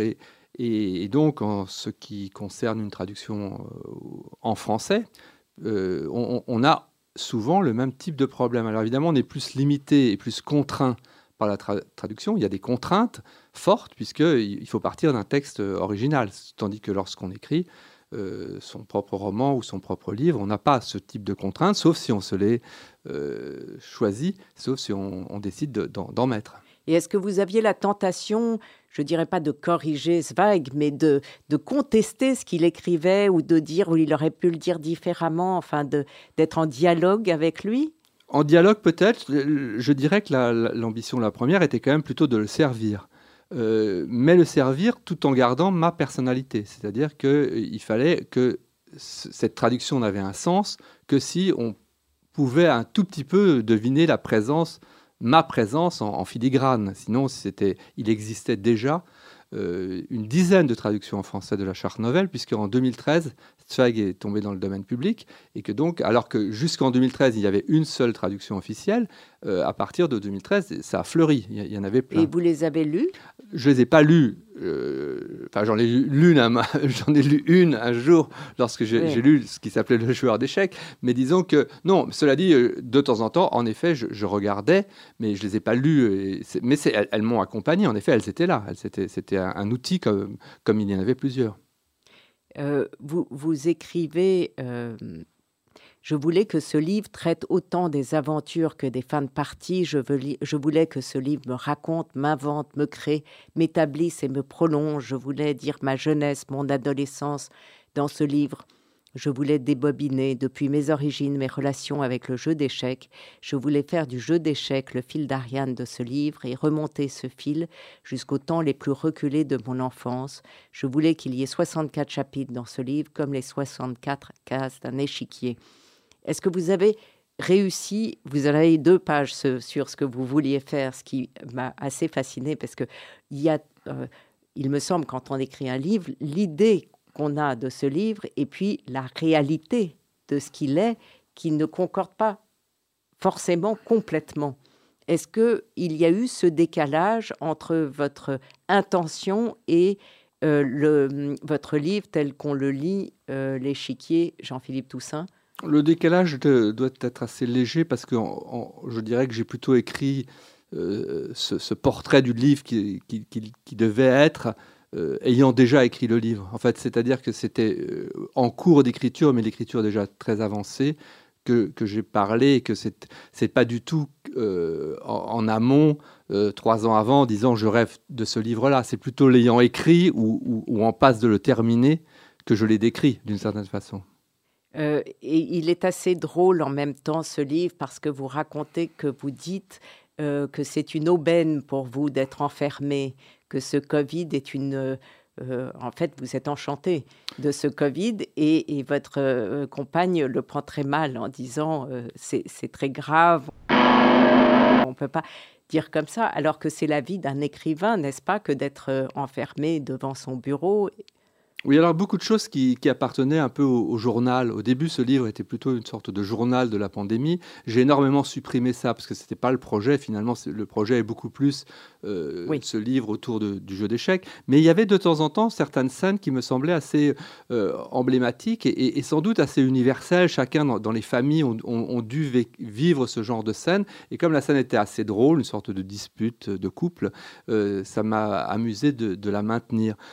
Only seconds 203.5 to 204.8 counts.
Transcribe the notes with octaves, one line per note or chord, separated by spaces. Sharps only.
D2 B2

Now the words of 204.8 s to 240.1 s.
on ne peut pas dire comme ça, alors que c'est la vie d'un écrivain, n'est-ce pas, que d'être enfermé devant son bureau oui, alors beaucoup de choses qui, appartenaient un peu au, journal. Au début, ce livre était plutôt une sorte de journal de la pandémie. J'ai énormément supprimé ça parce que ce n'était pas le projet. Finalement, le projet est beaucoup plus euh, ce livre autour du jeu d'échecs. Mais il y avait de temps en temps certaines scènes qui me semblaient assez euh, emblématiques et, sans doute assez universelles. Chacun dans, les familles ont, dû vivre ce genre de scène. Et comme la scène était assez drôle, une sorte de dispute de couple, euh, ça m'a amusé de, de la maintenir.